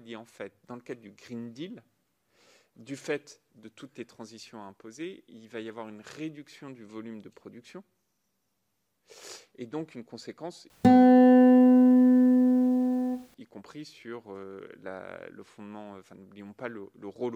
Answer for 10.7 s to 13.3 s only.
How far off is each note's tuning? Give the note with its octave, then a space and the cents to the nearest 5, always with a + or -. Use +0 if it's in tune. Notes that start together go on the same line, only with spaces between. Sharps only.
B3 +35